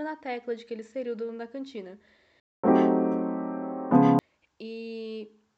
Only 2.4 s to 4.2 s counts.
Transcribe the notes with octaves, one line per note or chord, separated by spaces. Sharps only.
F#3 A3 C4 D#4 G4
C#3 F3 G#3 B3